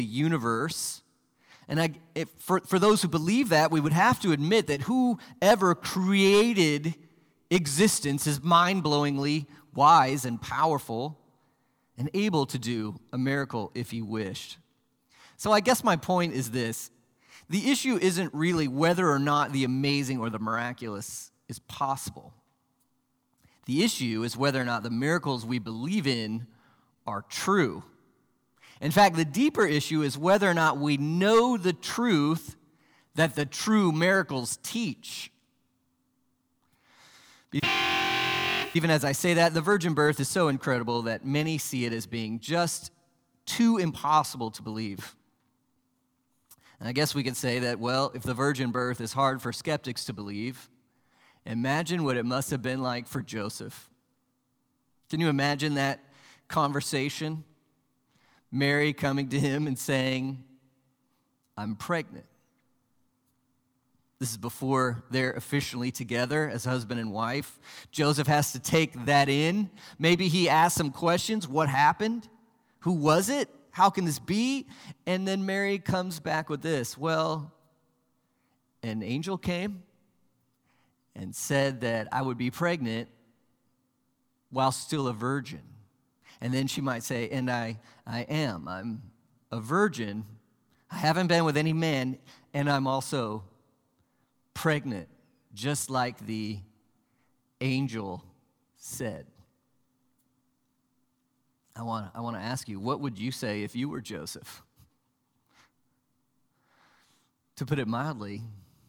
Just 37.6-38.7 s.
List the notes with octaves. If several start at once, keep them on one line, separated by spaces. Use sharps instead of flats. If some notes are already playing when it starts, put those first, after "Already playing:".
F4 G4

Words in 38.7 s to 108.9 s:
even as I say that, the virgin birth is so incredible that many see it as being just too impossible to believe. I guess we could say that, well, if the virgin birth is hard for skeptics to believe, imagine what it must have been like for Joseph. Can you imagine that conversation? Mary coming to him and saying, I'm pregnant. This is before they're officially together as husband and wife. Joseph has to take that in. Maybe he asks some questions What happened? Who was it? How can this be? And then Mary comes back with this Well, an angel came and said that I would be pregnant while still a virgin. And then she might say, And I, I am. I'm a virgin. I haven't been with any man, and I'm also pregnant, just like the angel said. I want, I want to ask you, what would you say if you were Joseph? To put it mildly,